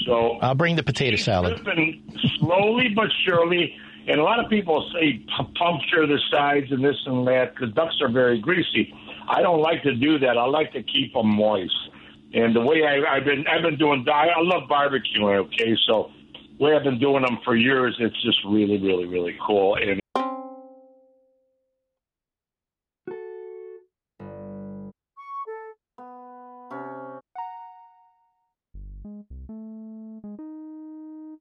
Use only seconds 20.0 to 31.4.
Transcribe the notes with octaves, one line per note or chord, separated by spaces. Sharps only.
C4 C#4
F#4 A4
G1
C#6
A4
B3
C3 C#4
F#5 A#5
G1
G#3
C2
A3
G#3
D#4